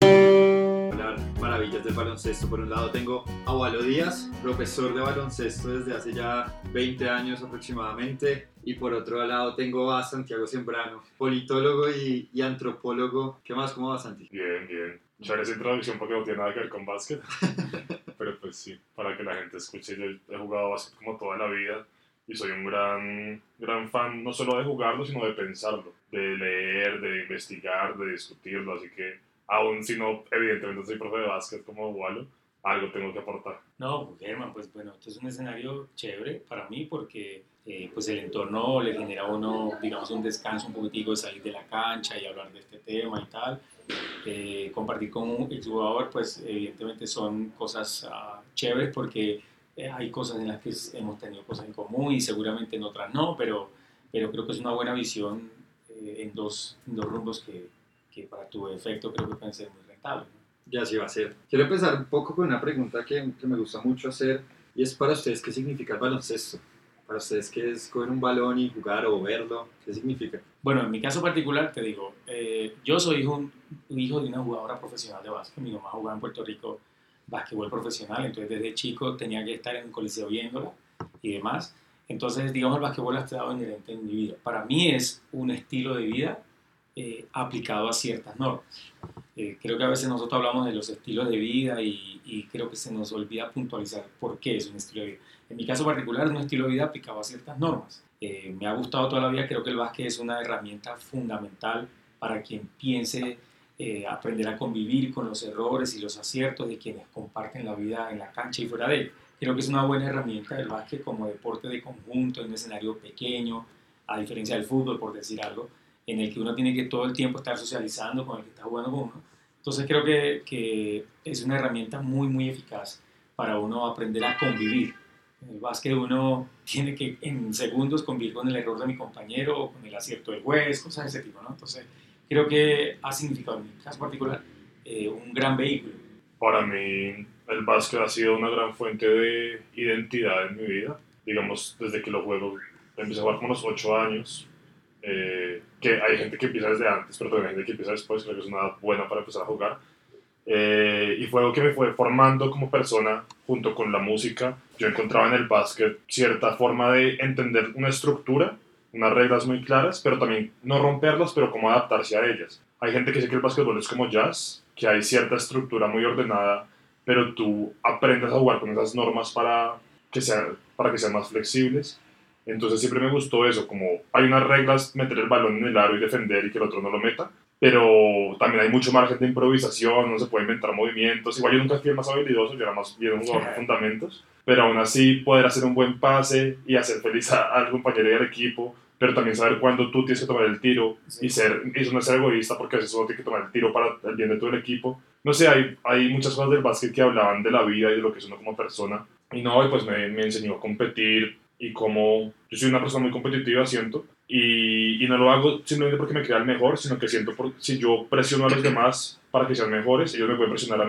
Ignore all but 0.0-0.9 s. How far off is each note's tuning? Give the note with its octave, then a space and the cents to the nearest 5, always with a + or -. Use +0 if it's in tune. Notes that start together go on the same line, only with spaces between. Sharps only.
G3 -15 B5 +0